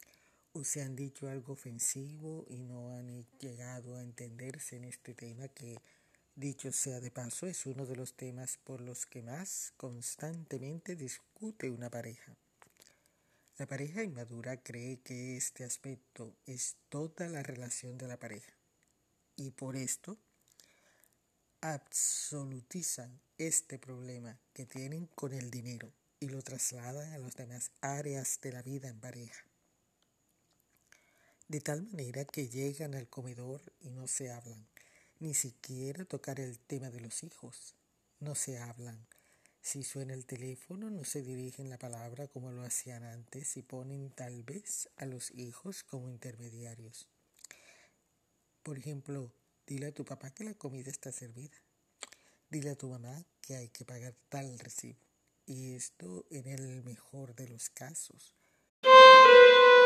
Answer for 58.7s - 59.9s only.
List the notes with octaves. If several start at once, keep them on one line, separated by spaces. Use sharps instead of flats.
C5
B4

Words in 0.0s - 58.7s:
o se han dicho algo ofensivo y no han llegado a entenderse en este tema que, dicho sea de paso, es uno de los temas por los que más constantemente discute una pareja. La pareja inmadura cree que este aspecto es toda la relación de la pareja y por esto absolutizan este problema que tienen con el dinero y lo trasladan a las demás áreas de la vida en pareja. De tal manera que llegan al comedor y no se hablan, ni siquiera tocar el tema de los hijos, no se hablan. Si suena el teléfono no se dirigen la palabra como lo hacían antes y ponen tal vez a los hijos como intermediarios. Por ejemplo, Dile a tu papá que la comida está servida. Dile a tu mamá que hay que pagar tal recibo. Y esto en el mejor de los casos,